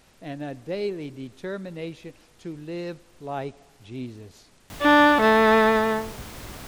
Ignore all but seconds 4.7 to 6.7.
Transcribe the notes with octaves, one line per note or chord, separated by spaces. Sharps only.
D4
A3